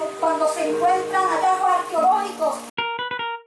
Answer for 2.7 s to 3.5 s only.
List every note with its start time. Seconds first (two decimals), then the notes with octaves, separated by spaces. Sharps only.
2.78 A#4
2.99 B4
3.11 B4
3.19 A#4